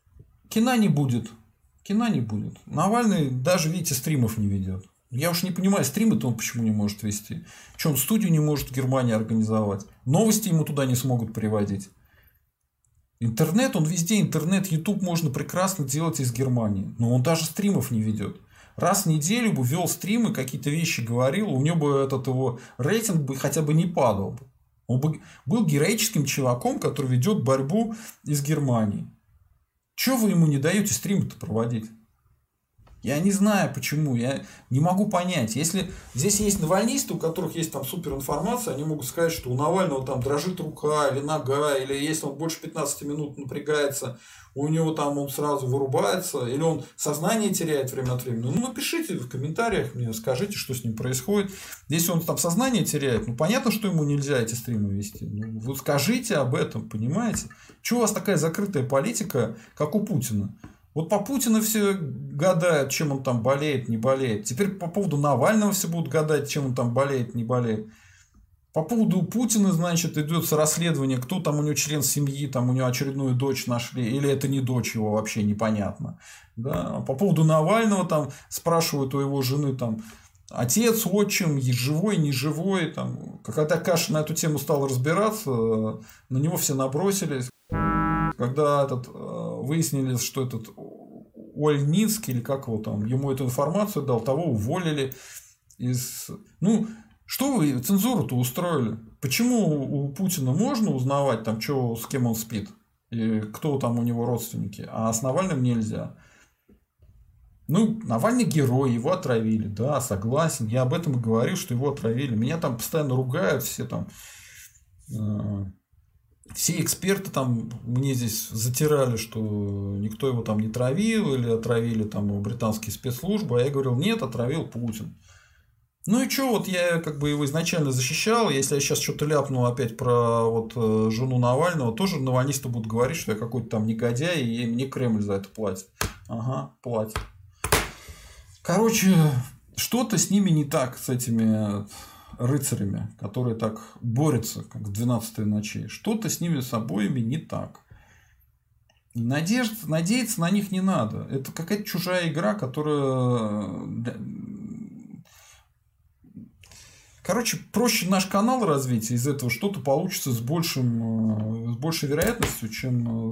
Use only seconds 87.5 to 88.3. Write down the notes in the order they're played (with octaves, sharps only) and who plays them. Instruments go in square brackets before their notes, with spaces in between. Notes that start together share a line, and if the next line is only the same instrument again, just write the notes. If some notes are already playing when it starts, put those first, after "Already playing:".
[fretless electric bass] G#1 D#3 G3 [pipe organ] E3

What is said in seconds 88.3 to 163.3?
Когда этот, э, выяснилось, что этот Ольницкий, или как его там, ему эту информацию дал, того уволили. Из... Ну, что вы цензуру-то устроили? Почему у Путина можно узнавать, там, что, с кем он спит? И кто там у него родственники, а с Навальным нельзя? Ну, Навальный герой, его отравили, да, согласен. Я об этом и говорил, что его отравили. Меня там постоянно ругают все там э, все эксперты там мне здесь затирали, что никто его там не травил или отравили там британские спецслужбы, а я говорил, нет, отравил Путин. Ну и что, вот я как бы его изначально защищал, если я сейчас что-то ляпну опять про вот э, жену Навального, тоже навальнисты будут говорить, что я какой-то там негодяй, и мне Кремль за это платит. Ага, платит. Короче, что-то с ними не так, с этими рыцарями, которые так борются, как в 12 ночи. Что-то с ними с обоими не так. Надежд, надеяться на них не надо. Это какая-то чужая игра, которая... Короче, проще наш канал развить, из этого что-то получится с, большим, с большей вероятностью, чем